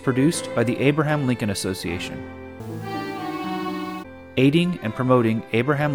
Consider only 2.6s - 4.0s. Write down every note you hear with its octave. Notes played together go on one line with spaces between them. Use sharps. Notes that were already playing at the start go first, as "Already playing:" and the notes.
Already playing: A2 A#3
E3
G4
D4
D#3 F#4
F#3
D4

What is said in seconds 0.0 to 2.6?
produced by the Abraham Lincoln Association,